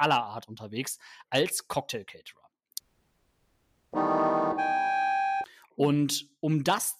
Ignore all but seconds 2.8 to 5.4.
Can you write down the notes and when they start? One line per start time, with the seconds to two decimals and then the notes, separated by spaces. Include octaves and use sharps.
3.94 D#3 E3 G3 A3 B3 D#4
4.58 G5 G#5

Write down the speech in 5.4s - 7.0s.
Und um das